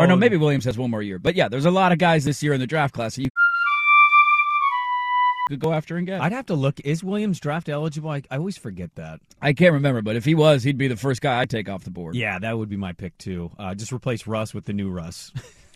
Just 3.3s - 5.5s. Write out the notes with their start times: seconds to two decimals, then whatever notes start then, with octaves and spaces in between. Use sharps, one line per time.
3.37 F6
3.51 F6
3.65 D6
4.48 D6
4.60 C#6
4.71 B5